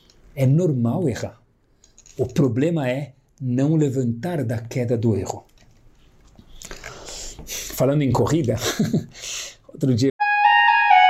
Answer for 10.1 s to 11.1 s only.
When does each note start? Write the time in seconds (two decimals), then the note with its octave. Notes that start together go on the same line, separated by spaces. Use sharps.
10.21 G#5
10.45 A#5
10.69 G#5
10.91 F#5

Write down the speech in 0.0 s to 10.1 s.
É normal errar. O problema é não levantar da queda do erro. Falando em corrida, outro dia